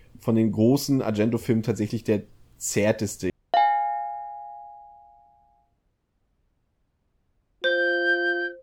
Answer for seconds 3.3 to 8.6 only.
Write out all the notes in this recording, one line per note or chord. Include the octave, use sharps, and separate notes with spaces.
F5 G#5
F4 C5 G6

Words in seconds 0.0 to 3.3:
von den großen Argento-Filmen tatsächlich der zärteste.